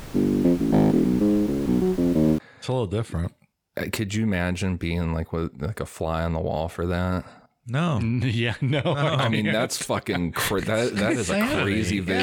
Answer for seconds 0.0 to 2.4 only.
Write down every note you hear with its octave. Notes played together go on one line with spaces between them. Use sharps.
G1
F2
A1
G#1
E1
B1
G#2
C#2
B1
F#3
F2
D#2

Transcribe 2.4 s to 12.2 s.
It's a little different. Uh, Could you imagine being like with like a fly on the wall for that? No. Yeah, no. I mean, that's fucking cra- that. That is a Insanity. crazy visual.